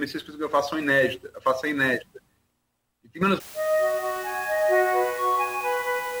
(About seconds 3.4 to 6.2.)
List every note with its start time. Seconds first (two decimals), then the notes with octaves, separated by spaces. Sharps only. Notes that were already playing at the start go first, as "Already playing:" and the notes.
3.56 D#5
3.79 F#4
4.01 F#4
4.24 G#5
4.48 D#5
4.70 F#4
4.93 B4
5.17 C#6
5.39 G#5
5.62 B4
5.85 B4